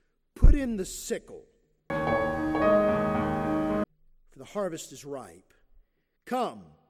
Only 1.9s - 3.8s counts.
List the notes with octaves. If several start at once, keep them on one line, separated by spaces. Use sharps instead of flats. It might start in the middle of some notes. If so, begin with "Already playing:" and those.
Already playing: D#2 C#5
D#2 C#5
D#3
C#5
G#3 D#5
D#2
D#2
D#3
G#3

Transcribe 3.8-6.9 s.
for the harvest is ripe. Come,